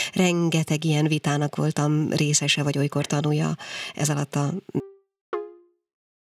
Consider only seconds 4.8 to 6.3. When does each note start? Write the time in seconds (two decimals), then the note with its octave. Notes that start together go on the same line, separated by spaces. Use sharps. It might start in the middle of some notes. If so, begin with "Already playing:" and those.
Already playing: G4
5.33 F4 G#4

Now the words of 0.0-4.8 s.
Rengeteg ilyen vitának voltam részese, vagy olykor tanulja ez alatt a